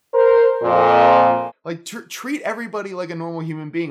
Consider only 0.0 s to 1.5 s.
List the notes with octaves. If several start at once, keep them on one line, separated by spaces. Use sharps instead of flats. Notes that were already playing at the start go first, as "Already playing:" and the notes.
A#4 C5
F2 A#2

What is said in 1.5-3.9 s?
Like tr- treat everybody like a normal human being.